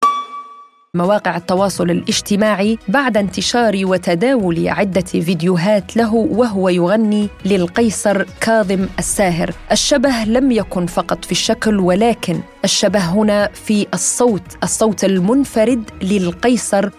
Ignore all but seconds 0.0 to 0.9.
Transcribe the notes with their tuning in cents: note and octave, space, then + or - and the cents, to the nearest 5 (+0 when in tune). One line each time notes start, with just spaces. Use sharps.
D6 -40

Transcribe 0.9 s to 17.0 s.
مواقع التواصل الاجتماعي بعد انتشار وتداول عدة فيديوهات له وهو يغني للقيصر كاظم الساهر. الشبه لم يكن فقط في الشكل ولكن الشبه هنا في الصوت الصوت المنفرد للقيصر